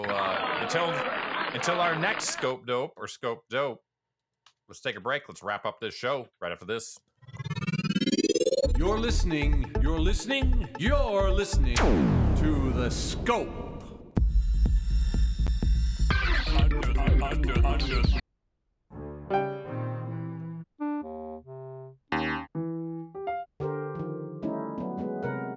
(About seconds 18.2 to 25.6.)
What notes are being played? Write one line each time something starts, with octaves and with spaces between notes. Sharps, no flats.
D2
C#3 G3 G5
A#2 D#3 C4
E3
D4
D#2
C3
D#2 C#4
E3
G4
F5
D3 G4 A#4 C5
D#3 F3
G3 A3 C#4 D#4 E4
F#3 B3
F#3 G#3 B3 B4
C3 A#4 F#5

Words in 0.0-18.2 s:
uh, until until our next scope dope or scope dope, let's take a break. Let's wrap up this show right after this. You're listening. You're listening. You're listening to the scope. Under, under,